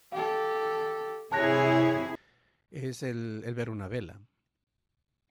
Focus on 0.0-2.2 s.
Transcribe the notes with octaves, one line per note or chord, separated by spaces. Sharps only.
G4 A4 F5
C3 E4 G#4 C#5 A5 F#6 A#6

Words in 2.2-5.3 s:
Es el, el ver una vela.